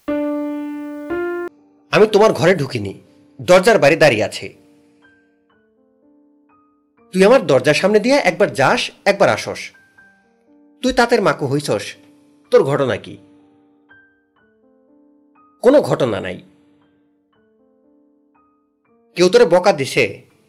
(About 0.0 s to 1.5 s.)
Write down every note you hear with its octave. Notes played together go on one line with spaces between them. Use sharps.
D4
F4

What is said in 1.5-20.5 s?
আমি তোমার ঘরে ঢুকিনি, দরজার বাইরে দাঁড়িয়ে আছে। তুই আমার দরজার সামনে দিয়ে একবার যাস, একবার আসস। তুই তাঁতের মাকু হইছস, তোর ঘটনা কি? কোনো ঘটনা নাই। কেউ তোরে বকা দিছে,